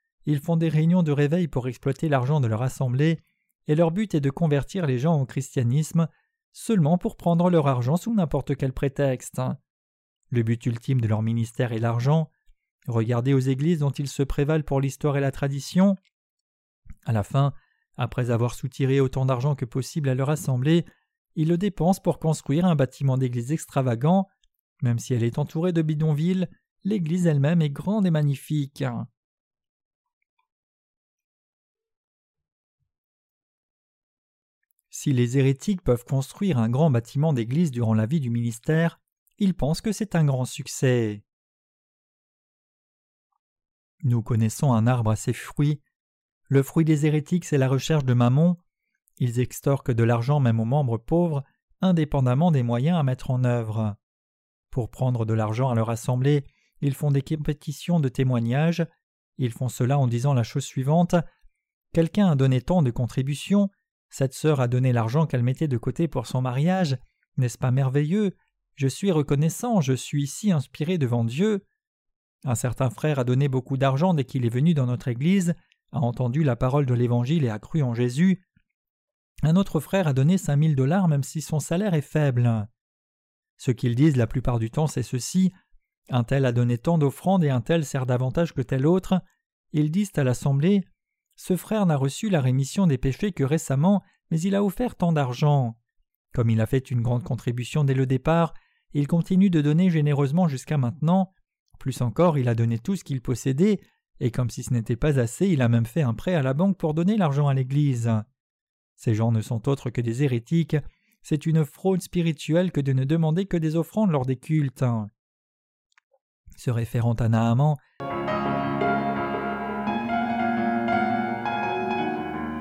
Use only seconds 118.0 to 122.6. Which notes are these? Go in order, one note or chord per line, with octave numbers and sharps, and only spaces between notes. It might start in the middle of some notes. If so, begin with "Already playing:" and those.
Already playing: C#3 F3 C#5
C#2
C#2 D#5
C#3
C#2
G#3 F5
G#3
C#2
G#3
G#3
G#3
A#2 G#5
A#2 F5
F#5
A#3
F#5
A#2 F5
A#2
A#2
F5
A#2 F#5
A#2
A#3
A#3 G#5
F#3 G#5
A#2
G#5
D#3 F#5
D#2
D#2